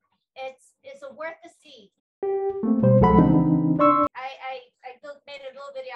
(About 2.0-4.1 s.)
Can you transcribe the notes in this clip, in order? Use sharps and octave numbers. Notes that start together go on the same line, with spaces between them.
G4
A3 A#3 C4
B2 G3 C5
C2 F3 G#3 A4 F#5 B5
C#3 E3 C4 D4 D#4
D4 D5 C6 C#6 E6